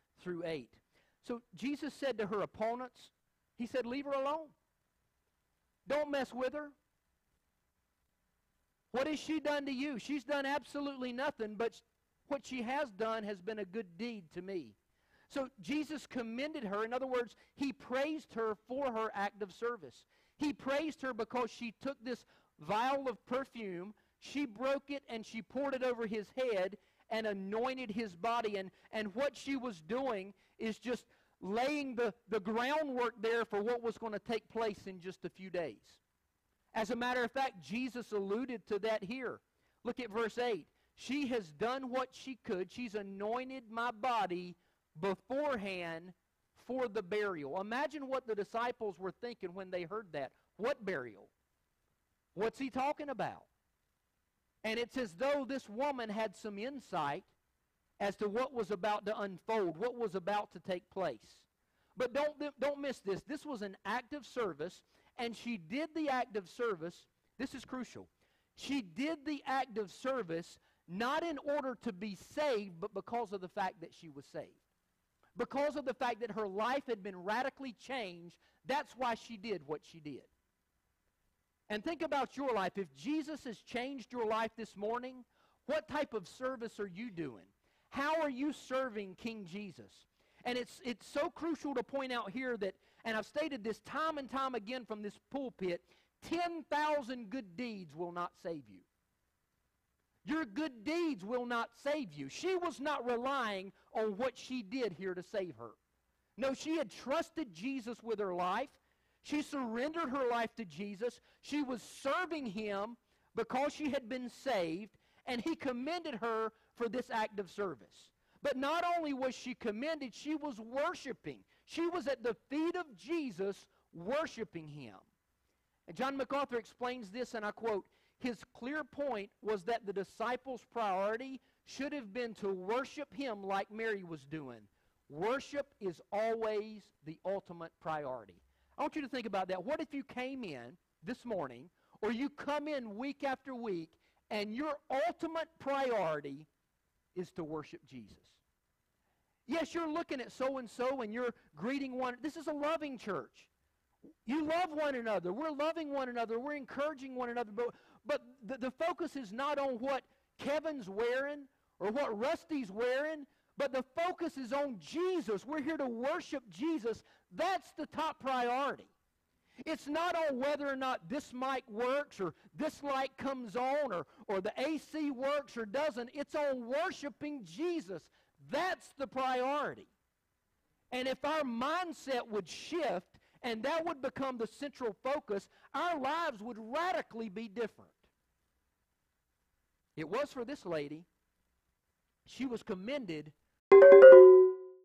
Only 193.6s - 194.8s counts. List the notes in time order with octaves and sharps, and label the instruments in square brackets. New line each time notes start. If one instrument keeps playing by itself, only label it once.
[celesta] G4
C#5
G4
C5
F#4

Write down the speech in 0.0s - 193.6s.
through 8. So Jesus said to her opponents, He said, Leave her alone. Don't mess with her. What has she done to you? She's done absolutely nothing, but what she has done has been a good deed to me. So Jesus commended her. In other words, he praised her for her act of service. He praised her because she took this vial of perfume, she broke it, and she poured it over his head and anointed his body. And, and what she was doing is just laying the, the groundwork there for what was going to take place in just a few days. As a matter of fact, Jesus alluded to that here. Look at verse 8. She has done what she could. She's anointed my body beforehand for the burial. Imagine what the disciples were thinking when they heard that. What burial? What's he talking about? And it's as though this woman had some insight as to what was about to unfold, what was about to take place. But don't, don't miss this. This was an act of service, and she did the act of service. This is crucial. She did the act of service not in order to be saved, but because of the fact that she was saved. Because of the fact that her life had been radically changed, that's why she did what she did. And think about your life. If Jesus has changed your life this morning, what type of service are you doing? How are you serving King Jesus? And it's, it's so crucial to point out here that, and I've stated this time and time again from this pulpit 10,000 good deeds will not save you. Your good deeds will not save you. She was not relying on what she did here to save her. No, she had trusted Jesus with her life. She surrendered her life to Jesus. She was serving him because she had been saved, and he commended her for this act of service. But not only was she commended, she was worshiping. She was at the feet of Jesus worshiping him. And John MacArthur explains this, and I quote His clear point was that the disciples' priority should have been to worship him like Mary was doing. Worship is always the ultimate priority. I want you to think about that. What if you came in this morning, or you come in week after week, and your ultimate priority is to worship Jesus. Yes, you're looking at so and so and you're greeting one. This is a loving church. You love one another. We're loving one another. We're encouraging one another. But, but the, the focus is not on what Kevin's wearing or what Rusty's wearing, but the focus is on Jesus. We're here to worship Jesus. That's the top priority. It's not on whether or not this mic works or this light comes on or, or the AC works or doesn't. It's on worshiping Jesus. That's the priority. And if our mindset would shift and that would become the central focus, our lives would radically be different. It was for this lady. She was commended